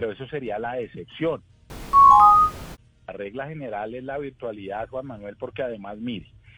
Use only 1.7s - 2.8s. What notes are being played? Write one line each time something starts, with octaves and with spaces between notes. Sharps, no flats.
C#6
C6
G#5
D#6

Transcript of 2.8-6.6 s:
La regla general es la virtualidad, Juan Manuel, porque además, mire,